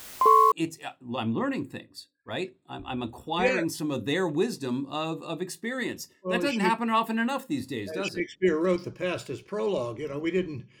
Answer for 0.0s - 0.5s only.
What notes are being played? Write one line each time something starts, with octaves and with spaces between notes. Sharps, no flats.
C6
A4 C#6